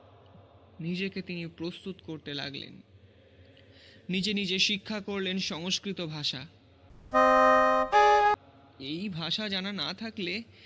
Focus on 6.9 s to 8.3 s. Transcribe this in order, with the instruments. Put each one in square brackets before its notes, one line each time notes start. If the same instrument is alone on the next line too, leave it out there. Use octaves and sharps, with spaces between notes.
[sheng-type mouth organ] C4 D#5
[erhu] G#4 [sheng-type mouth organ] D5 D6